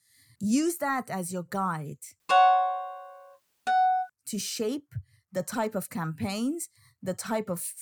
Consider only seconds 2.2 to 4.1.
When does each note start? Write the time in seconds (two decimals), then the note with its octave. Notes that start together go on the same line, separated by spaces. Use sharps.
2.29 C5 C#5 F#5
3.67 F#5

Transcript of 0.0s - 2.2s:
use that as your guide